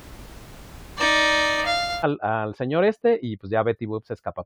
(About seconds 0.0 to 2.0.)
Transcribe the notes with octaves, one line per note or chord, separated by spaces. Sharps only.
D#4 D5
F5